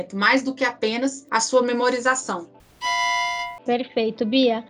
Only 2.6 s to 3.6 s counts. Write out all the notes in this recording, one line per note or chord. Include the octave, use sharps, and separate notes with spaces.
F5 B5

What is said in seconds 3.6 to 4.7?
Perfeito, Bia.